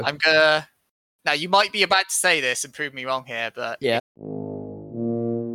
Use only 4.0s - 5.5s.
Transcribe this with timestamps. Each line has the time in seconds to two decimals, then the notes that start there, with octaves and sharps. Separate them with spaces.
4.18 G#1
4.91 A#2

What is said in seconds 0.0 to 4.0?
I'm gonna. Now you might be about to say this and prove me wrong here, but Yeah.